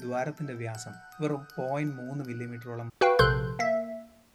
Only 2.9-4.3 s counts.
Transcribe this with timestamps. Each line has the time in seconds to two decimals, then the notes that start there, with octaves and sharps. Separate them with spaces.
3.01 F#4 B4 F5 G5
3.19 A#1 C3 A4 C6 F#6 G6
3.59 A#3 E5